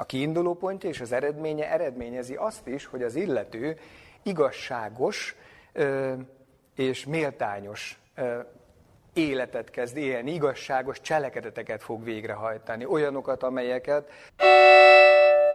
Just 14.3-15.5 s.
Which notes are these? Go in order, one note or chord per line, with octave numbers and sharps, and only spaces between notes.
F#4 D5 E5